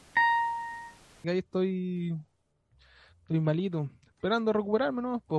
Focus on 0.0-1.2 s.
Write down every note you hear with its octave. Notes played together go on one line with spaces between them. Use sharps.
A#5